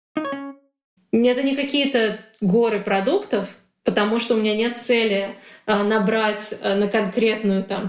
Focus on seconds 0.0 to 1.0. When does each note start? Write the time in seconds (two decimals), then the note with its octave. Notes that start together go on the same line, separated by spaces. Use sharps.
0.17 D#4
0.25 C#5
0.32 C#4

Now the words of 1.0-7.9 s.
Это не какие-то горы продуктов, потому что у меня нет цели а, набрать а, на конкретную там